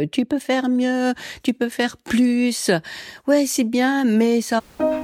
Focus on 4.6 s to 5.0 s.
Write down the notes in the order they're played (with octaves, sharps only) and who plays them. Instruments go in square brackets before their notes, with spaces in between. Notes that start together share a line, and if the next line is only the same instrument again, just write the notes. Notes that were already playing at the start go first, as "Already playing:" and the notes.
[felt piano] C4 D#4 D#5